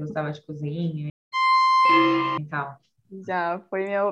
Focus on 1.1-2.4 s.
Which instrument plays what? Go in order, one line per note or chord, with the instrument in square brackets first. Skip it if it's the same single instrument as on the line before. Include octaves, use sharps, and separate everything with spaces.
[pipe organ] C6
[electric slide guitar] E4 C5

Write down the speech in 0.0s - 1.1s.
gostava de cozinha